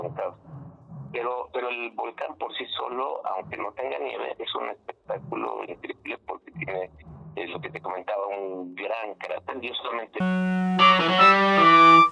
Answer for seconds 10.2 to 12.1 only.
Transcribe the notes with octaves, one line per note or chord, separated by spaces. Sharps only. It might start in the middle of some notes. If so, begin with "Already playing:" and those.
Already playing: F#3
F#3 D6
E3
F#3
G3 E6
E3 D6